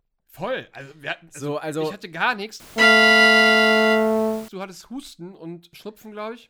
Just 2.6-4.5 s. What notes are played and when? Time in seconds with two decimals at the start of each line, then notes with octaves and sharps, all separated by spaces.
2.78 A3 F5 B5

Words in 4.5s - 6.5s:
Du hattest Husten und Schnupfen, glaube ich.